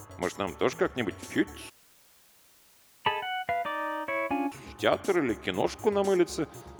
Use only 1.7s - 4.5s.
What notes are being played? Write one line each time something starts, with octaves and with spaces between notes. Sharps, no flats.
G#4 A4 D#5 A5 B5
F#5
B4 F5
D#4 D5 D6
E4 C#5
C#4 D4 F4 G#5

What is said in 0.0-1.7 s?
может, нам тоже как-нибудь фють,